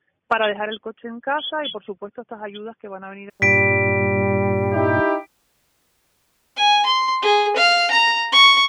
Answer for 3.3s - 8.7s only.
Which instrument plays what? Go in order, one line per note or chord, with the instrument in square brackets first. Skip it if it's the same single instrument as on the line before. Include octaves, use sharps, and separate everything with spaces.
[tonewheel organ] G2 A#2 [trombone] G3 [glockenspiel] B6 D7
[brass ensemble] D#4 E4 G4
[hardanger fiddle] G#5
C6
G#4
F5
A#5
C#6